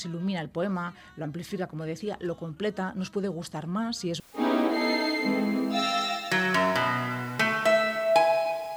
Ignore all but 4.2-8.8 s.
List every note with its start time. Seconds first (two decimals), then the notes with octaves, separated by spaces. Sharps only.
4.37 B3 C#4 D#4 E4 G4 G#4
4.72 D#4 A4 C7
5.22 E3 G#3 C4
5.71 F5 G5 E6 A6 A#6
6.31 F#3
6.54 F#2
6.75 B2
7.39 A3
7.65 E5
8.16 G#5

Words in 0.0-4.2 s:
ilumina el poema, lo amplifica, como decía, lo completa, nos puede gustar más si es